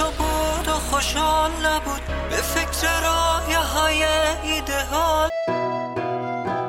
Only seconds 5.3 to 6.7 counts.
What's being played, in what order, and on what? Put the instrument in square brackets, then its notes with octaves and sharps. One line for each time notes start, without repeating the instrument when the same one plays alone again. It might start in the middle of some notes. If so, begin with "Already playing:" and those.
Already playing: [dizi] E5
[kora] B2 B3 E4
[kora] B2 B3 E4 [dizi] F5
[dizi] F5
[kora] B2 B3 E4 [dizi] G5